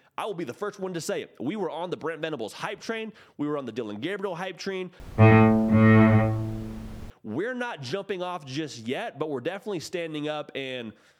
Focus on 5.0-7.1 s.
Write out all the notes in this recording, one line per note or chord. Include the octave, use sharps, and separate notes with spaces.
A2
A2